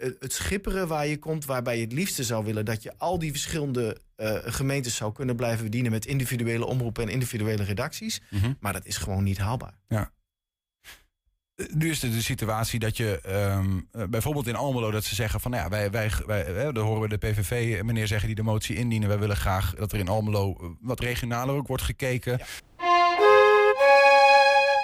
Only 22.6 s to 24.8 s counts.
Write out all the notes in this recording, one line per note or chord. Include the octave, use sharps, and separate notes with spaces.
F4
G#4 C5
C#5 G#5